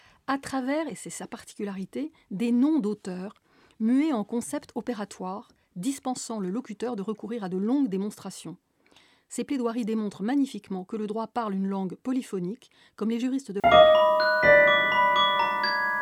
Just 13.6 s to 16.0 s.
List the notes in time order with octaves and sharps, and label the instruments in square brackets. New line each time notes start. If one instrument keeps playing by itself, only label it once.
[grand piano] F5
[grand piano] D#5 [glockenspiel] D6
[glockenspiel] B5
F#6
[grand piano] D5 [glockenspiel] B6
[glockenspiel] D6
B5
D6
A#5
G#6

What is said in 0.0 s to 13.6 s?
à travers, et c'est sa particularité, des noms d'auteurs, mués en concepts opératoires, dispensant le locuteur de recourir à de longues démonstrations ces plaidoiries démontrent magnifiquement que le droit parle une langue polyphonique, comme les juristes de